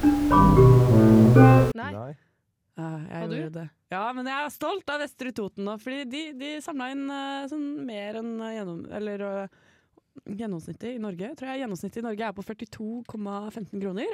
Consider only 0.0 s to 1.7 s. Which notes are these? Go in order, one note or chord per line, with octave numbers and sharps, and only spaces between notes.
D4
G#1 G2 C#5 B5 D6
B2 G4
A2
C4 G#4 A4 C5